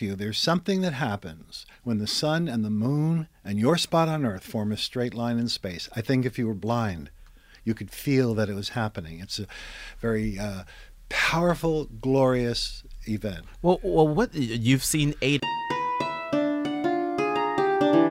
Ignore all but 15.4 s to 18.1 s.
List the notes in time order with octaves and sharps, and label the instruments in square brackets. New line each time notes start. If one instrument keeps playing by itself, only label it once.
[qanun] A#5
B4
E5
D4
F#5
F4
G#4
A#5
G4
D4
E3